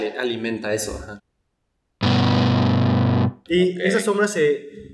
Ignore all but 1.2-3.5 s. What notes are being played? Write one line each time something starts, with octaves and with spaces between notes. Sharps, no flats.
G2 B2